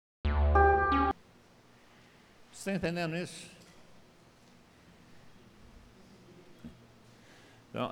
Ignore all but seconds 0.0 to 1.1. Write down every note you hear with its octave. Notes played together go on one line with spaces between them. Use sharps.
D2
G4
C#4